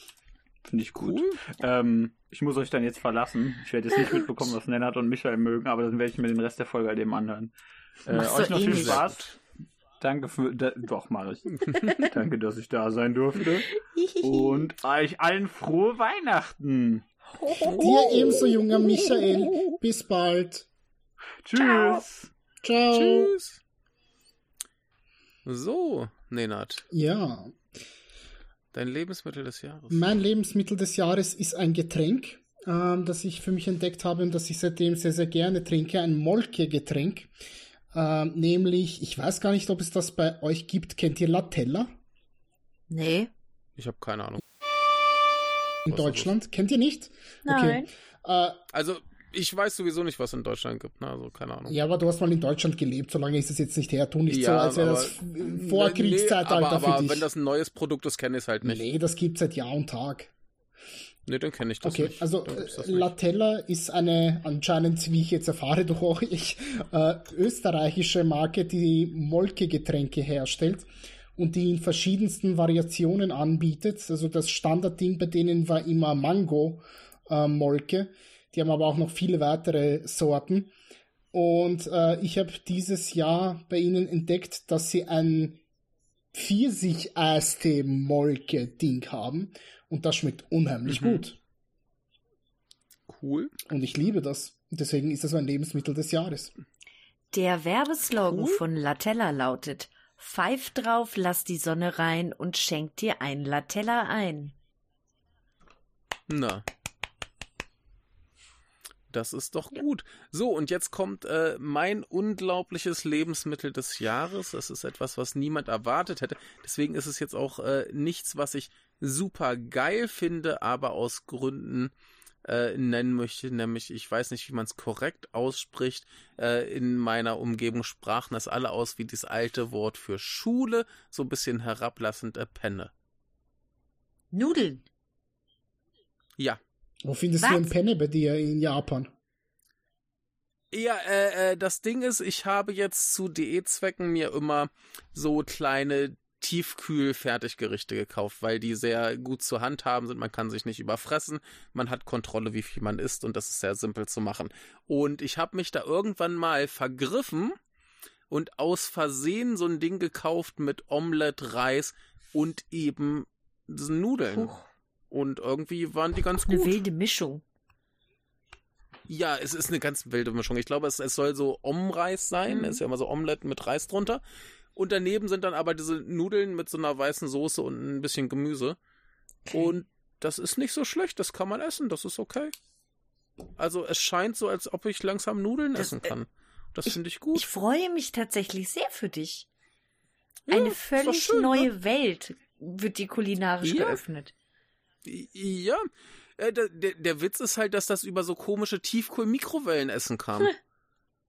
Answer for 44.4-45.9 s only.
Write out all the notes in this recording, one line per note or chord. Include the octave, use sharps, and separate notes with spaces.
D5 D6